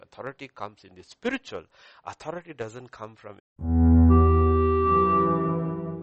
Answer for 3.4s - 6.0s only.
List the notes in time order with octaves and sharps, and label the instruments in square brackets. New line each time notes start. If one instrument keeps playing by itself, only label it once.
[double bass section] E2
[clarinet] G4
[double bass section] F#2 E3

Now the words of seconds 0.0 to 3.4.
Authority comes in the spiritual. Authority doesn't come from